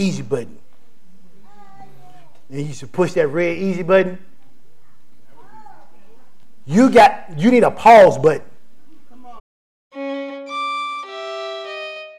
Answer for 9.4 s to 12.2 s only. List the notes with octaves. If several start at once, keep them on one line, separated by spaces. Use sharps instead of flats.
C#4
D6
G4 E5
D#5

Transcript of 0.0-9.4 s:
easy button. And you used to push that red easy button. You got you need a pause button.